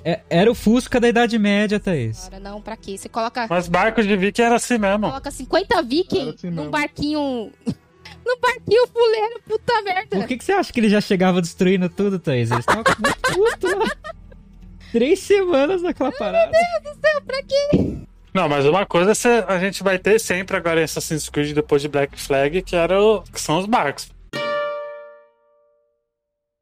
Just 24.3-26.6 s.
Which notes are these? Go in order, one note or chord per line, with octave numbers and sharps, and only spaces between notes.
A#4 D5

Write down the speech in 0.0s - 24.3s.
É- era o Fusca da Idade Média, Thaís. Agora não, pra quê? Você coloca, mas barcos de Viking era assim mesmo. coloca 50 viking assim num mesmo. barquinho... num barquinho fuleiro, puta merda. Por que, que você acha que ele já chegava destruindo tudo, Thaís? Eles estavam muito putos lá. Três semanas naquela parada. Pra quê? Não, mas uma coisa cê- a gente vai ter sempre agora em Assassin's Creed depois de Black Flag, que, era o, que são os barcos.